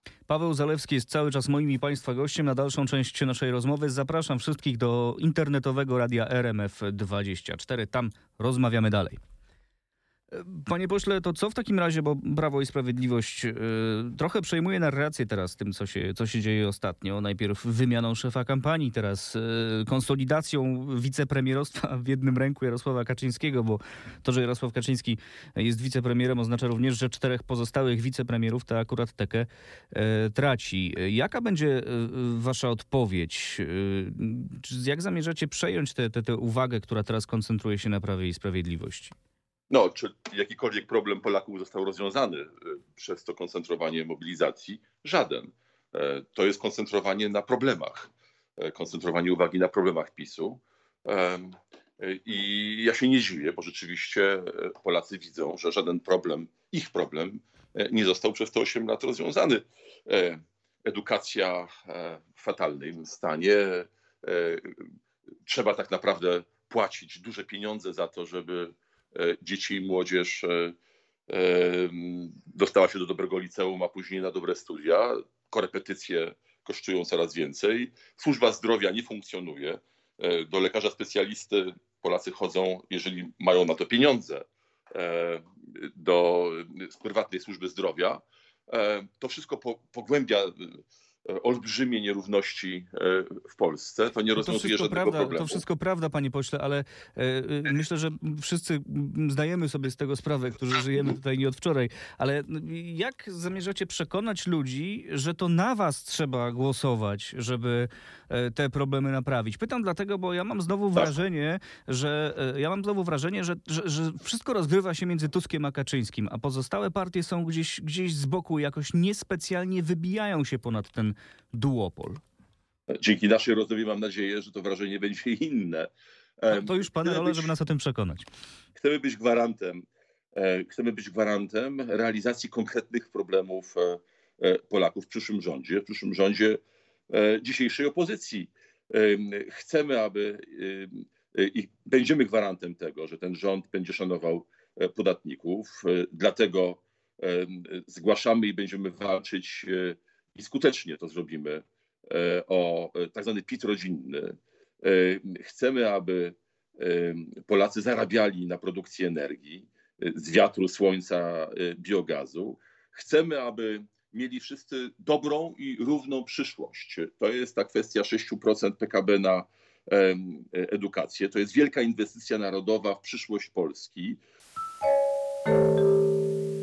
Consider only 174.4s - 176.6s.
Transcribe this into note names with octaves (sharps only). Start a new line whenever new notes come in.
E6
C#5 D#5 G#5
D#3 A3 G4 A4 C5 C#5
G4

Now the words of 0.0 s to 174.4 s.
Paweł Zalewski jest cały czas moim i Państwa gościem. Na dalszą część naszej rozmowy zapraszam wszystkich do internetowego radia RMF24. Tam rozmawiamy dalej. Panie pośle, to co w takim razie, bo Prawo i Sprawiedliwość yy, trochę przejmuje narrację teraz tym, co się, co się dzieje ostatnio. Najpierw wymianą szefa kampanii, teraz yy, konsolidacją wicepremierostwa w jednym ręku Jarosława Kaczyńskiego, bo to, że Jarosław Kaczyński jest wicepremierem oznacza również, że czterech pozostałych wicepremierów tę akurat tekę yy, traci. Jaka będzie wasza odpowiedź? Jak zamierzacie przejąć tę uwagę, która teraz koncentruje się na Prawie i Sprawiedliwości? No, czy jakikolwiek problem Polaków został rozwiązany y, przez to koncentrowanie mobilizacji? Żaden. E, to jest koncentrowanie na problemach, e, koncentrowanie uwagi na problemach PiSu. E, I ja się nie dziwię, bo rzeczywiście Polacy widzą, że żaden problem, ich problem, nie został przez te 8 lat rozwiązany. Edukacja w fatalnym stanie. Trzeba tak naprawdę płacić duże pieniądze za to, żeby E, dzieci i młodzież e, e, dostała się do dobrego liceum, a później na dobre studia. Korepetycje kosztują coraz więcej. Służba zdrowia nie funkcjonuje. Do lekarza specjalisty Polacy chodzą, jeżeli mają na to pieniądze, do prywatnej służby zdrowia. To wszystko pogłębia olbrzymie nierówności e, w Polsce. To nie rozwiązuje to żadnego prawda, problemu. To wszystko prawda, panie pośle, ale e, e, myślę, że wszyscy zdajemy sobie z tego sprawę, którzy żyjemy tutaj nie od wczoraj. Ale jak zamierzacie przekonać ludzi, że to na was trzeba głosować, żeby te problemy naprawić? Pytam dlatego, bo ja mam znowu tak. wrażenie, że ja mam znowu wrażenie, że, że, że wszystko rozgrywa się między Tuskiem a Kaczyńskim, a pozostałe partie są gdzieś, gdzieś z boku, jakoś niespecjalnie wybijają się ponad ten duopol. Dzięki naszej rozmowie mam nadzieję, że to wrażenie będzie inne. No, to już pana rola, żeby nas o tym przekonać. Chcemy być gwarantem, e, chcemy być gwarantem realizacji konkretnych problemów e, e, Polaków w przyszłym rządzie, w przyszłym rządzie dzisiejszej opozycji. Chcemy, aby i będziemy gwarantem tego, że ten rząd będzie szanował podatników. Dlatego zgłaszamy i będziemy walczyć i skutecznie to zrobimy, e, o e, tak zwany PIT rodzinny. E, chcemy, aby Polacy zarabiali na produkcji energii z wiatru, słońca, biogazu. Chcemy, aby mieli wszyscy dobrą i równą przyszłość. To jest ta kwestia 6% PKB na edukację. To jest wielka inwestycja narodowa w przyszłość Polski.